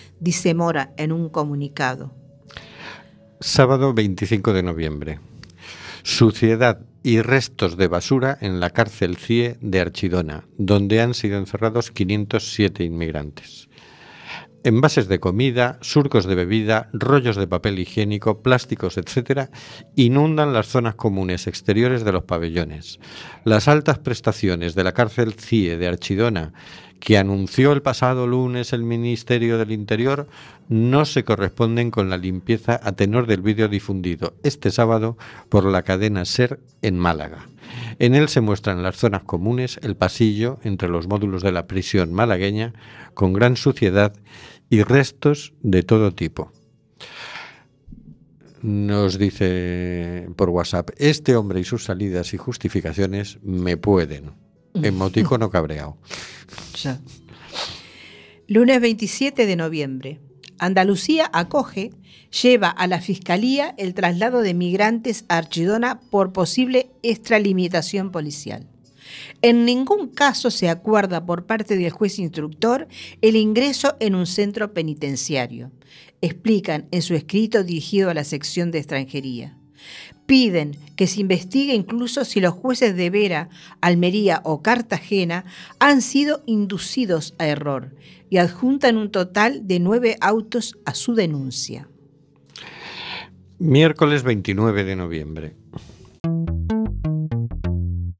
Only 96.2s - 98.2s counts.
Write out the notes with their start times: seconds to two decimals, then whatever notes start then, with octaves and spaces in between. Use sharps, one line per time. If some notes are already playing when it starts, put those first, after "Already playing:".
96.24 E3
96.47 E2
96.70 A3
96.86 G1
97.05 D#3
97.32 A#2
97.51 E1
97.64 F2